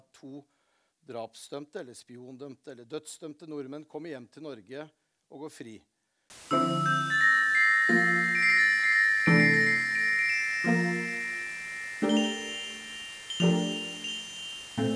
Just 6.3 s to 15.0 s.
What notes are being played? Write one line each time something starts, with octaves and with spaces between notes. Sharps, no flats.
D3 F3 C4 E4 E6
G6
A6
A#6
C7
F3 A#3 F4 A#6
D7
C7
A#6
A6
C7
A#6
C3 E3 A3 D4 A4 D7
C7
A#6
C7
D7
D7
E7
F3 A#3 F4 A#4
A3 D4 G4 A#4
G7
F7
G7
G7
F3 A3 D4 G4 A#4 F7
F7
G7
A#2 A3 C4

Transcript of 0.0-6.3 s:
at to drapsdømte eller spiondømte eller dødsdømte nordmenn kommer hjem til Norge og går fri.